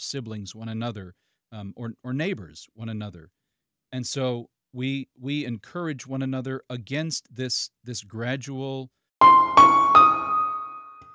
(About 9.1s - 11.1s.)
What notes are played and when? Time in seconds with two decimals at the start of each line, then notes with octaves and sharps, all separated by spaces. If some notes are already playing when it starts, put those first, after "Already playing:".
9.21 C6
9.57 C#6
9.95 D#6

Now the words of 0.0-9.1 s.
siblings one another, um, or or neighbors one another, and so we we encourage one another against this this gradual